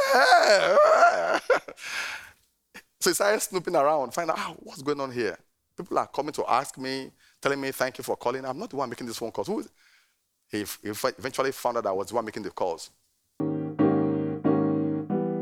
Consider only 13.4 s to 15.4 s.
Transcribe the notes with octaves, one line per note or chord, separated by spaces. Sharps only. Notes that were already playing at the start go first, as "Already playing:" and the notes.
Already playing: G#2 D#3 A#3 C#4 G4
G#2 D#3 A#3 C#4 G4
G#2 D#3 A#3 C#4 G4
E3 G3 B3